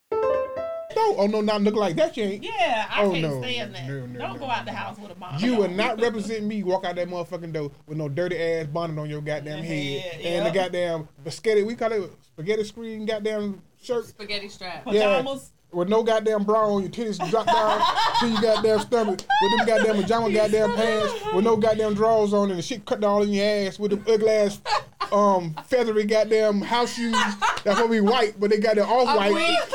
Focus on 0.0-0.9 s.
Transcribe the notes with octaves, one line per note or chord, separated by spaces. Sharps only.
A4
C5
D5
C5
C5
E5